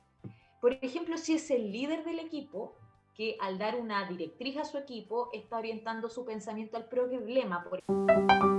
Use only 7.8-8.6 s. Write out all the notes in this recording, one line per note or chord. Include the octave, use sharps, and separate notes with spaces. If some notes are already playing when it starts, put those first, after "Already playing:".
G3
E5
G3
G5
G3 D6